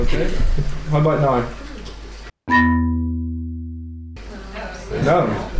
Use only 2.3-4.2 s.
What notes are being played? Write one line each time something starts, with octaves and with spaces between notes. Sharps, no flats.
E2 B3 B5 A6 A#6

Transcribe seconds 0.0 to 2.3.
Okay. How about now?